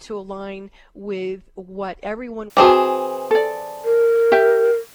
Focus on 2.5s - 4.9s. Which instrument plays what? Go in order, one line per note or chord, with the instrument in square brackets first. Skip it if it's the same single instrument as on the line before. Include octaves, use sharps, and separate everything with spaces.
[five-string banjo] E3 C4 G#4 [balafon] F#4 A5 D6
[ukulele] A4 D5
[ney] A#4
[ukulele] G4 E5 G5